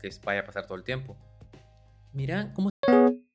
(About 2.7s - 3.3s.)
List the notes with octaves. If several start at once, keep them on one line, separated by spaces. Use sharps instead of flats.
B3 G#4 C#5